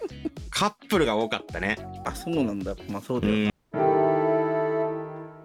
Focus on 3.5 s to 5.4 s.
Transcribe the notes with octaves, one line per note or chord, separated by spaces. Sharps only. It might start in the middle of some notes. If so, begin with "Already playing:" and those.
D#3 E4 G4 A4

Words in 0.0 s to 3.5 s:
カップルが多かったね。あ、そうなんだ。まあそううだよな。